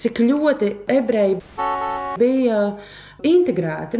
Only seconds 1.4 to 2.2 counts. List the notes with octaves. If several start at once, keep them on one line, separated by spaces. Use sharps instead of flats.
C#4 F#4 A4
A4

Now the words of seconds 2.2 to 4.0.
bija integrēti,